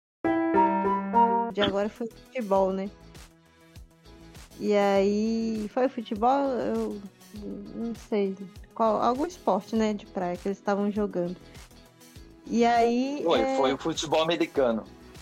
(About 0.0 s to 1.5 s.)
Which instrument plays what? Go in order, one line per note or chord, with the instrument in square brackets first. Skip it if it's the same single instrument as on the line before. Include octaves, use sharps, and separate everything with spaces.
[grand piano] E4 [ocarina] G5
[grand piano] G3 [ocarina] A#5
[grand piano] G3 [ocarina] B5
[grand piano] A#3 [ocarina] A#5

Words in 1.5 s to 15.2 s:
de agora foi futebol, né? E aí, foi futebol, eu não sei, qual, algum esporte, né, de praia que eles estavam jogando. E aí. Foi, é... foi o futebol americano.